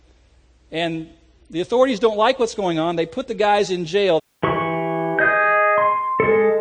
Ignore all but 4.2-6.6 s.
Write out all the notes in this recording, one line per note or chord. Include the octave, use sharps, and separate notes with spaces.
E3 G4 C#6
G#4 D#5 G6
C6
G#3 A4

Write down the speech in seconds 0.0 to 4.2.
And the authorities don't like what's going on. They put the guys in jail.